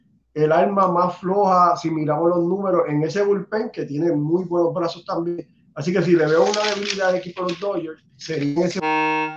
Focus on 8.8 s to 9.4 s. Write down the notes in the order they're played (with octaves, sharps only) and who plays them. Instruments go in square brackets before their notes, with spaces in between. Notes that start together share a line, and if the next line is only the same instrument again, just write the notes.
[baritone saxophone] D#3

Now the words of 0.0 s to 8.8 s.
el arma más floja, si miramos los números, en ese bullpen que tiene muy buenos brazos también. Así que si le veo una debilidad al equipo de los Dodgers, sería en ese